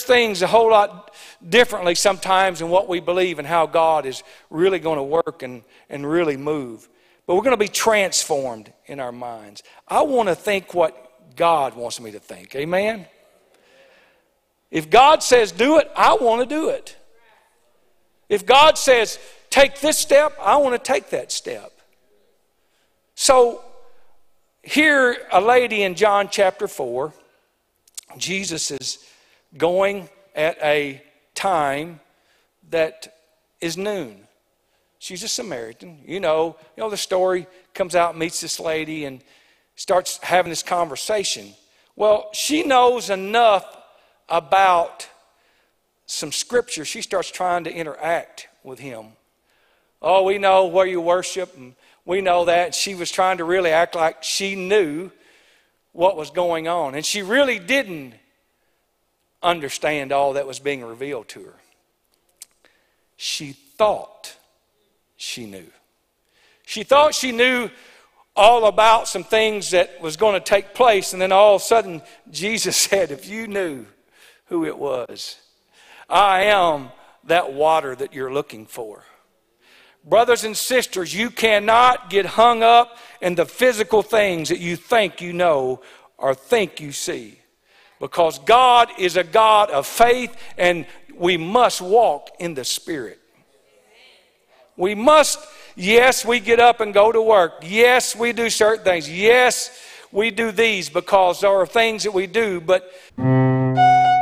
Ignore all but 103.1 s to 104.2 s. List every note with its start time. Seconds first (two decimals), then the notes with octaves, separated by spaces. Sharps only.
103.20 C3
103.77 F#5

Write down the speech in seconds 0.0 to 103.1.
things a whole lot differently sometimes in what we believe and how God is really going to work and, and really move. But we're going to be transformed in our minds. I want to think what God wants me to think. Amen? If God says do it, I want to do it. If God says, take this step, I want to take that step. So, here, a lady in John chapter 4, Jesus is going at a time that is noon. She's a Samaritan. You know, you know the story comes out, meets this lady, and starts having this conversation. Well, she knows enough about some scripture, she starts trying to interact with him. Oh, we know where you worship, and we know that. She was trying to really act like she knew what was going on. And she really didn't understand all that was being revealed to her. She thought she knew. She thought she knew all about some things that was going to take place, and then all of a sudden, Jesus said, If you knew who it was, I am that water that you're looking for. Brothers and sisters, you cannot get hung up in the physical things that you think you know or think you see. Because God is a God of faith and we must walk in the Spirit. We must, yes, we get up and go to work. Yes, we do certain things. Yes, we do these because there are things that we do, but